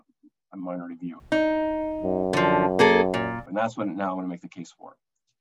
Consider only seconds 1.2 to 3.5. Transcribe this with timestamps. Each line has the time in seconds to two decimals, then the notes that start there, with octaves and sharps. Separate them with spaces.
1.32 D#4
2.03 F#2
2.33 D3 F3
2.79 A#3 G#4 A4
3.14 A#2